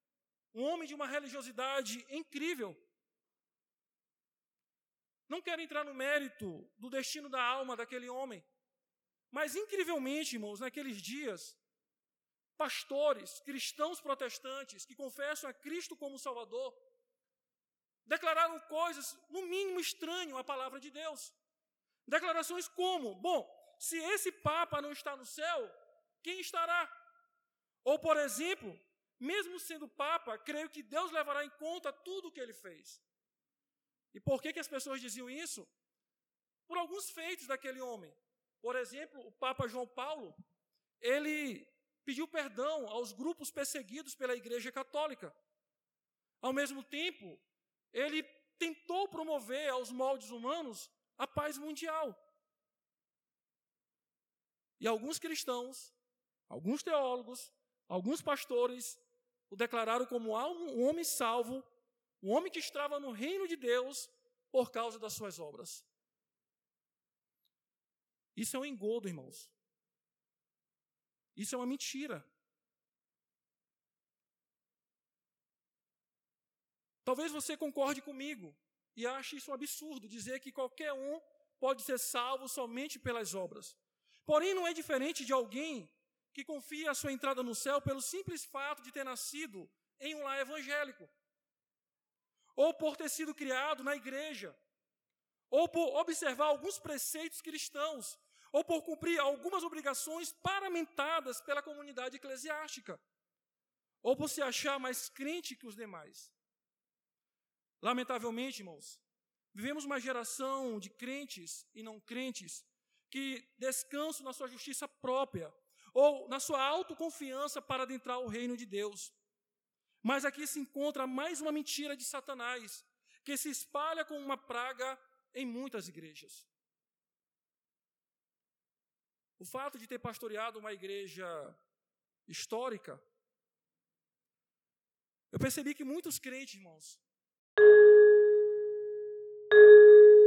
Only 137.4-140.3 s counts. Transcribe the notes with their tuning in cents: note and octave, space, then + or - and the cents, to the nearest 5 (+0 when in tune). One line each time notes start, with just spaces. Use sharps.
G#4 +15
G#4 +20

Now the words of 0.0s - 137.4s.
um homem de uma religiosidade incrível, não quero entrar no mérito do destino da alma daquele homem. Mas, incrivelmente, irmãos, naqueles dias, pastores, cristãos protestantes que confessam a Cristo como Salvador, declararam coisas, no mínimo, estranhas à palavra de Deus. Declarações como: bom, se esse Papa não está no céu, quem estará? Ou, por exemplo, mesmo sendo Papa, creio que Deus levará em conta tudo o que ele fez. E por que, que as pessoas diziam isso? Por alguns feitos daquele homem. Por exemplo, o Papa João Paulo, ele pediu perdão aos grupos perseguidos pela Igreja Católica. Ao mesmo tempo, ele tentou promover aos moldes humanos a paz mundial. E alguns cristãos, alguns teólogos, alguns pastores o declararam como um homem salvo, um homem que estava no reino de Deus por causa das suas obras. Isso é um engodo, irmãos. Isso é uma mentira. Talvez você concorde comigo e ache isso um absurdo dizer que qualquer um pode ser salvo somente pelas obras. Porém, não é diferente de alguém que confia a sua entrada no céu pelo simples fato de ter nascido em um lar evangélico, ou por ter sido criado na igreja, ou por observar alguns preceitos cristãos, ou por cumprir algumas obrigações paramentadas pela comunidade eclesiástica, ou por se achar mais crente que os demais. Lamentavelmente, irmãos, vivemos uma geração de crentes e não crentes que descansam na sua justiça própria, ou na sua autoconfiança para adentrar o reino de Deus. Mas aqui se encontra mais uma mentira de Satanás, que se espalha como uma praga em muitas igrejas. O fato de ter pastoreado uma igreja histórica, eu percebi que muitos crentes, irmãos,